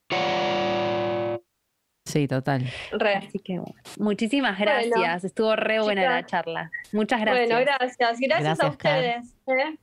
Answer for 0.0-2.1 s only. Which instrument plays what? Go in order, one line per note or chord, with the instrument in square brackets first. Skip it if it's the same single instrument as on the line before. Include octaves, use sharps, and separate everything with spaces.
[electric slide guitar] F4 C#5 D5 F#5